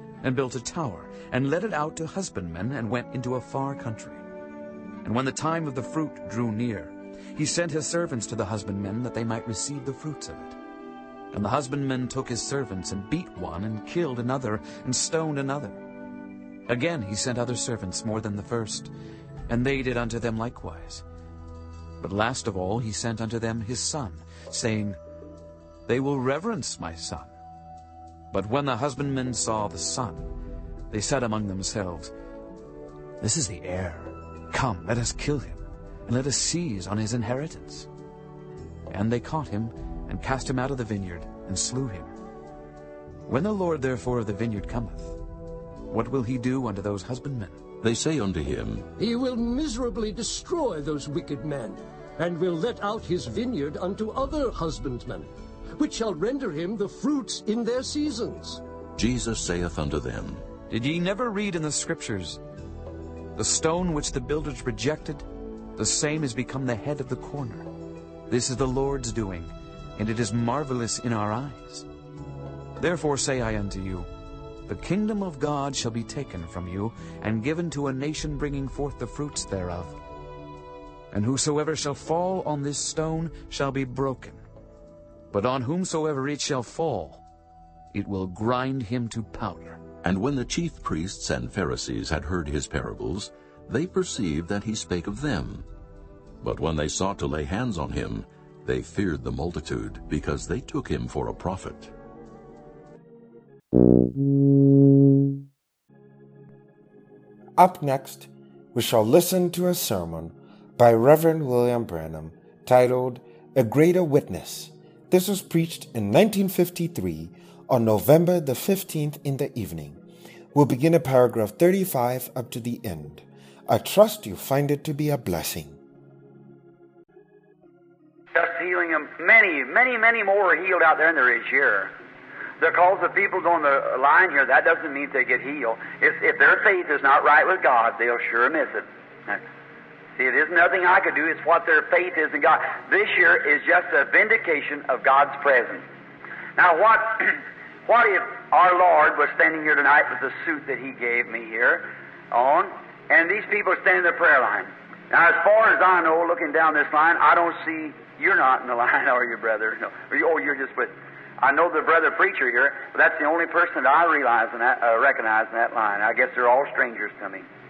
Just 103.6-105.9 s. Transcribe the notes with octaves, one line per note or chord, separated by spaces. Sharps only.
B1
C#3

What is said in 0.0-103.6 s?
and built a tower, and let it out to husbandmen, and went into a far country. And when the time of the fruit drew near, he sent his servants to the husbandmen, that they might receive the fruits of it. And the husbandmen took his servants, and beat one, and killed another, and stoned another. Again he sent other servants more than the first, and they did unto them likewise. But last of all he sent unto them his son, saying, They will reverence my son. But when the husbandmen saw the son, they said among themselves, This is the heir. Come, let us kill him, and let us seize on his inheritance. And they caught him, and cast him out of the vineyard, and slew him. When the Lord therefore of the vineyard cometh, what will he do unto those husbandmen? They say unto him, He will miserably destroy those wicked men, and will let out his vineyard unto other husbandmen, which shall render him the fruits in their seasons. Jesus saith unto them, Did ye never read in the Scriptures, The stone which the builders rejected, the same is become the head of the corner. This is the Lord's doing, and it is marvelous in our eyes. Therefore say I unto you, The kingdom of God shall be taken from you, and given to a nation bringing forth the fruits thereof. And whosoever shall fall on this stone shall be broken. But on whomsoever it shall fall, it will grind him to powder. And when the chief priests and Pharisees had heard his parables, they perceived that he spake of them. But when they sought to lay hands on him, they feared the multitude, because they took him for a prophet.